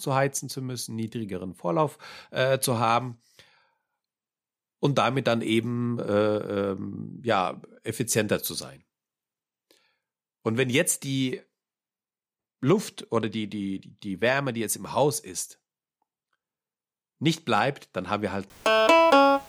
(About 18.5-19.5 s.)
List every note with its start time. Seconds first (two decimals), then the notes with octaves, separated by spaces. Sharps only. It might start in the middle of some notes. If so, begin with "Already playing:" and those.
18.66 A3
18.89 E4
19.12 C#4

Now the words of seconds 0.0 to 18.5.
zu heizen zu müssen, niedrigeren Vorlauf äh, zu haben und damit dann eben äh, ähm, ja effizienter zu sein. Und wenn jetzt die Luft oder die, die, die Wärme, die jetzt im Haus ist, nicht bleibt, dann haben wir halt